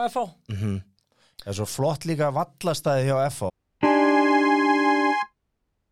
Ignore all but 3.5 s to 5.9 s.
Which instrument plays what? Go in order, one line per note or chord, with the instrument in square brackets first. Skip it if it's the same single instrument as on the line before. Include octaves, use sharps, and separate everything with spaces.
[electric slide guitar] D4 D#4 G4 [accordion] G#5 C6